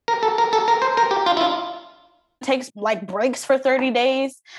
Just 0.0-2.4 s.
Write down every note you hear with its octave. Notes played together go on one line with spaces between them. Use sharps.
A#4
A4
A#4
A4
A#4
C5
A#4
G4
F4
E4
F4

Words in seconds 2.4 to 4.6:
takes like breaks for 30 days?